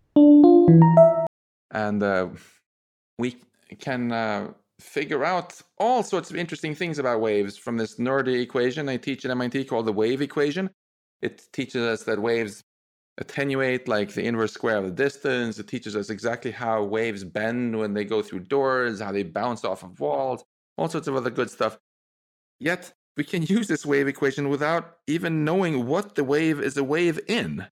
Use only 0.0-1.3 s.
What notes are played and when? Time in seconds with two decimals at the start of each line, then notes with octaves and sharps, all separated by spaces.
0.16 D4
0.44 F4
0.68 E3
0.82 A#5
0.97 E5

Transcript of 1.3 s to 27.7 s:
and uh, we can uh, figure out all sorts of interesting things about waves from this nerdy equation I teach at MIT called the wave equation. It teaches us that waves attenuate like the inverse square of the distance. It teaches us exactly how waves bend when they go through doors, how they bounce off of walls, all sorts of other good stuff. Yet we can use this wave equation without even knowing what the wave is a wave in.